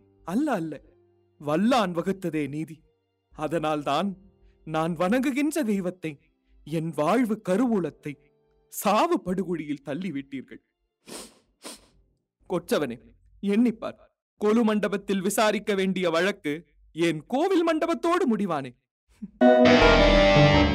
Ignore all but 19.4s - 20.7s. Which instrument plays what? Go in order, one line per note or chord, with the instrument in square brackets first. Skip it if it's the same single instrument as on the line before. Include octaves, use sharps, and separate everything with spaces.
[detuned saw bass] B3 [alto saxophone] F#4 [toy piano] D#5 F5
[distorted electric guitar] G2 [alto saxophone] D#3 [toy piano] A#4 C5 E5
[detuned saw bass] E1 [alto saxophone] A#4 [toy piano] G#5 B5
[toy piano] D#4 C#5 [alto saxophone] D5
[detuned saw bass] D3 [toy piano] D4 D#4
[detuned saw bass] D2 [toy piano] A#4 C#5 A#5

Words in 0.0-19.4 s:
அல்ல அல்ல. வல்லான் வகுத்ததே நீதி. அதனால்தான் நான் வணங்குகின்ற தெய்வத்தை என் வாழ்வு கருவூலத்தை சாவு படுகொழியில் தள்ளிவிட்டீர்கள். கொச்சவனே எண்ணிப்பார் கொலு மண்டபத்தில் விசாரிக்க வேண்டிய வழக்கு என் கோவில் மண்டபத்தோடு முடிவானே?